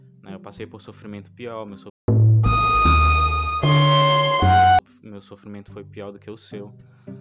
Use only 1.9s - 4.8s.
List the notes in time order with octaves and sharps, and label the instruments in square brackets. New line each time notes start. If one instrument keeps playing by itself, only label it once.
[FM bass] A2
[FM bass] A1 [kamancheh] D#6
[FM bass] D#2
[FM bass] D3 [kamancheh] C#5 C6
[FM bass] F#2 [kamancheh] F#5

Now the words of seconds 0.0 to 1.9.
Né? Eu passei por sofrimento pior,